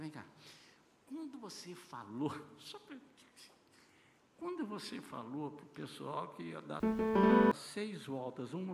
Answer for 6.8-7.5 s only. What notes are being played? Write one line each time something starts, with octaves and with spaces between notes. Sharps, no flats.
A3
A3
G3
A3
B3